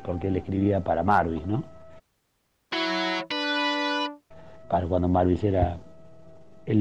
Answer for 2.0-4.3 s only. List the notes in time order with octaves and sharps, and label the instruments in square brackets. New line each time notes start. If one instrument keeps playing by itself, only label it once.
[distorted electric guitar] F#3 [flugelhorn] E4
[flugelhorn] D4 [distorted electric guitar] B4